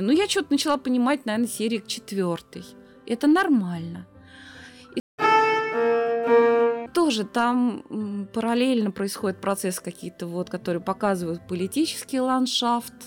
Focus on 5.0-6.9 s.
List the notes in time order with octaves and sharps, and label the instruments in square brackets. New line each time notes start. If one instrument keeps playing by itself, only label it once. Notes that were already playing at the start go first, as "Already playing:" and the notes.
[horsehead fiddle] A4
A#3
A#3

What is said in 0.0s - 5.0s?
Но я что-то начала понимать, наверное, серии к четвертой. Это нормально. И